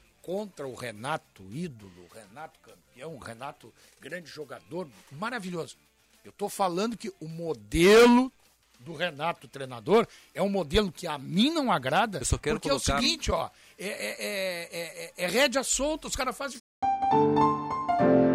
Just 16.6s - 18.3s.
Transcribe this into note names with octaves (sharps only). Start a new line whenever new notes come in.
G5
G5
G2 D3 A3 A5
A5
C6
C6
F5
C2 C3 F3 A3 D5